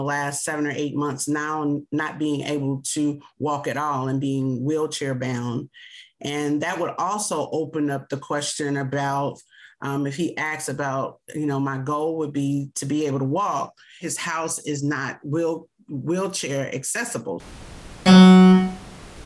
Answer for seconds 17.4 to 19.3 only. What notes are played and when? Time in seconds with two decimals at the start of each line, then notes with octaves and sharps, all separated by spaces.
18.06 F#3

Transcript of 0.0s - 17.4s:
last seven or eight months now not being able to walk at all and being wheelchair bound. And that would also open up the question about um, if he asks about, you know, my goal would be to be able to walk. His house is not wheel wheelchair accessible,